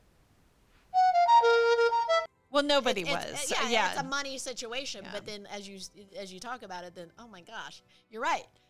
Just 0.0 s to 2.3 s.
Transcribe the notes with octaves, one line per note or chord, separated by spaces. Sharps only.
F#5
F5
A#5
A#4
A#4
A#5
E5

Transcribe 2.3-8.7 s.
well nobody it's- was. yeah, yeah. it's a money situation but then as you as you talk about it then oh my gosh you're right